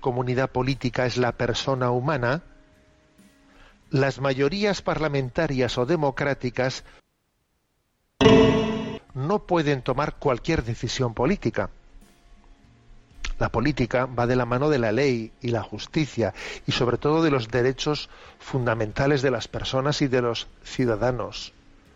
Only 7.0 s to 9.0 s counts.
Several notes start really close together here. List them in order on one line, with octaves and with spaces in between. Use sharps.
C3 A3 E4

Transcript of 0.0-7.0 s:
comunidad política es la persona humana, las mayorías parlamentarias o democráticas